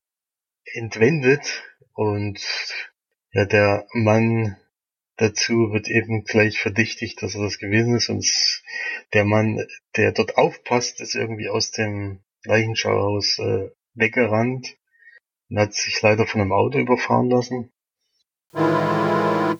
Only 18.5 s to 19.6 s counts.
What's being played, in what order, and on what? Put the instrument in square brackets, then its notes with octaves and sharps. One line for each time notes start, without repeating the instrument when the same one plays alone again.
[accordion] A2 D#3 E3 G#3 E4 F4